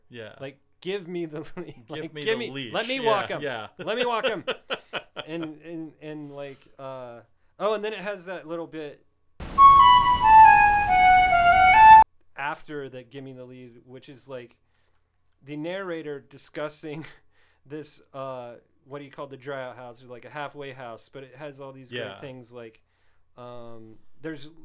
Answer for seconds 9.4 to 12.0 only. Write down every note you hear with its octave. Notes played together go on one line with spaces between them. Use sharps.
C#6
B5
B5
A5
G#5
F#5
F5
F#5
A5